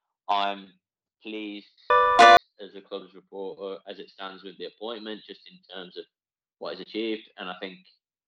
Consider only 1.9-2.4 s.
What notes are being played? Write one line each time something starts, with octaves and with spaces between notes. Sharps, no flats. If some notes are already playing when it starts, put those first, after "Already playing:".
Already playing: B4 D5
F4 B4 D5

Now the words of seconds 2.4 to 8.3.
as a club's reporter as it stands with the appointment, just in terms of what is achieved, and I think